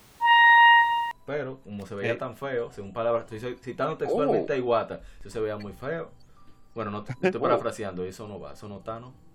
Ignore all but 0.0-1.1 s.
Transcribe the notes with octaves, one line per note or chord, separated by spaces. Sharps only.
A#5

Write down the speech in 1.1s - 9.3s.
Pero como se veía Eh. tan feo, según palabras, estoy citando textualmente Oh. a Iwata, se veía muy feo. Bueno, no estoy Oh. parafraseando, eso no va, eso no está, ¿no?